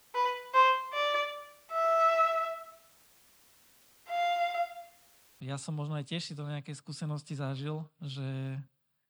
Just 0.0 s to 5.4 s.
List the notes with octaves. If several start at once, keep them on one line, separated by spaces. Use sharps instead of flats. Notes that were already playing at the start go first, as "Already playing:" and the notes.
B4
C5
D5
E5
F5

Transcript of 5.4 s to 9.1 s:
ja som možno aj tiež si to nejaké skúsenosti zažil, že